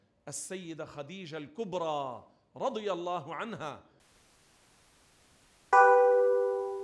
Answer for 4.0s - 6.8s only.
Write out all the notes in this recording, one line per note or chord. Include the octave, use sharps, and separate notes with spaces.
G4 B4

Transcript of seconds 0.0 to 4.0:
السيدة خديجة الكبرى رضي الله عنها